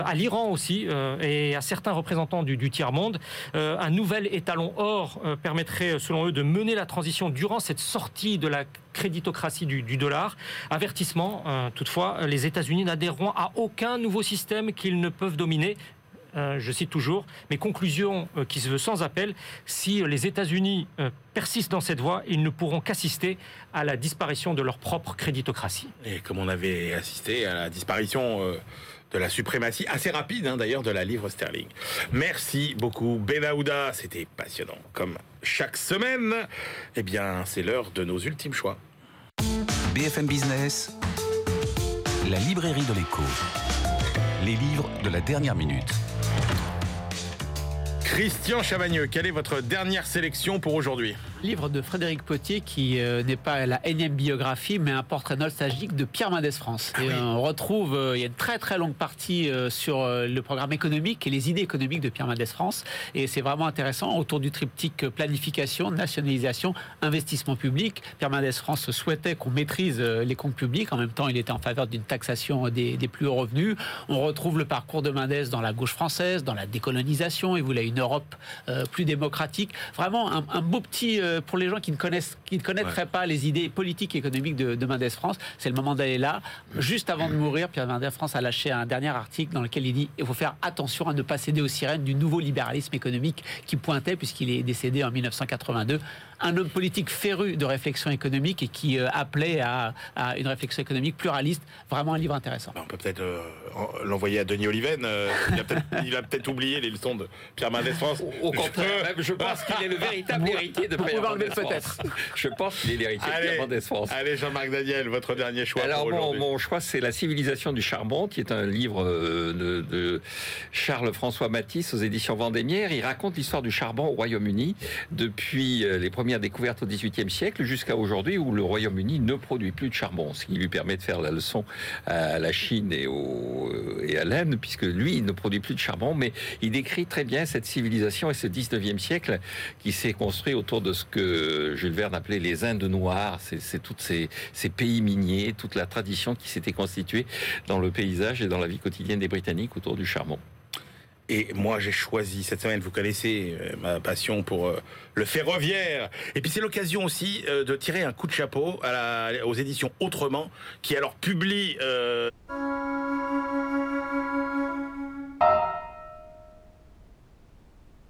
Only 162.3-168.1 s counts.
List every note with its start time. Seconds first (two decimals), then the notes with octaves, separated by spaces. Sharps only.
162.49 C#4 E4 C#5 F6
165.41 D#5 F5 A#5 E6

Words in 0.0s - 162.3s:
à l'Iran aussi, euh, et à certains représentants du, tiers-monde. Euh, un nouvel étalon or permettrait, selon eux, de mener la transition durant cette sortie de la créditocratie du, dollar. Avertissement, toutefois, les États-Unis n'adhéreront à aucun nouveau système qu'ils ne peuvent dominer je cite toujours, mes conclusions euh, qui se veut sans appel, si les États-Unis euh, persistent dans cette voie, ils ne pourront qu'assister à la disparition de leur propre créditocratie. Et comme on avait assisté à la disparition de la suprématie assez rapide hein, d'ailleurs de la livre sterling. Merci beaucoup Benahouda, c'était passionnant comme chaque semaine. Eh bien, c'est l'heure de nos ultimes choix. BFM Business, la librairie de l'écho. Les livres de la dernière minute. Christian Chavagneux, quelle est votre dernière sélection pour aujourd'hui? Livre de Frédéric Potier qui euh, n'est pas la énième biographie, mais un portrait nostalgique de Pierre Mendès France. On retrouve, euh, il y a une très très longue partie euh, sur le programme économique et les idées économiques de Pierre Mendès France. Et c'est vraiment intéressant autour du triptyque planification, nationalisation, investissement public. Pierre Mendès France souhaitait qu'on maîtrise les comptes publics. En même temps, il était en faveur d'une taxation des, des, plus hauts revenus. On retrouve le parcours de Mendès dans la gauche française, dans la décolonisation. Il voulait une Europe plus démocratique. Vraiment un, beau petit euh, pour les gens qui ne connaissent, qui ne connaîtraient pas les idées politiques et économiques de, de Mendès France. C'est le moment d'aller là. Juste avant de mourir, Pierre Mendès France a lâché un dernier article dans lequel il dit il faut faire attention à ne pas céder aux sirènes du nouveau libéralisme économique qui pointait puisqu'il est décédé en 1982 un homme politique féru de réflexion économique et qui euh, appelait à, une réflexion économique pluraliste. Vraiment un livre intéressant. On peut peut-être euh, l'envoyer à Denis Oliven. Euh, il a peut-être oublié les leçons de Pierre Mendès France. Au, contraire, je pense qu'il est le véritable héritier de Pierre Mendès peut-être. Je pense qu'il est l'héritier de Pierre Mendès France. Allez, Jean-Marc Daniel, votre dernier choix. Alors, mon, choix, c'est La civilisation du charbon, qui est un livre de, de Charles-François Matisse aux éditions Vendémiaire. Il raconte l'histoire du charbon au Royaume-Uni depuis les premiers découverte au XVIIIe siècle jusqu'à aujourd'hui où le Royaume-Uni ne produit plus de charbon, ce qui lui permet de faire la leçon à la Chine et, et à l'Inde, puisque lui, il ne produit plus de charbon, mais il décrit très bien cette civilisation et ce XIXe siècle qui s'est construit autour de ce que Jules Verne appelait les Indes noires. C'est tous ces pays miniers, toute la tradition qui s'était constituée dans le paysage et dans la vie quotidienne des Britanniques autour du charbon. Et moi, j'ai choisi cette semaine, vous connaissez euh, ma passion pour euh, le ferroviaire. Et puis c'est l'occasion aussi euh, de tirer un coup de chapeau aux éditions Autrement, qui alors publient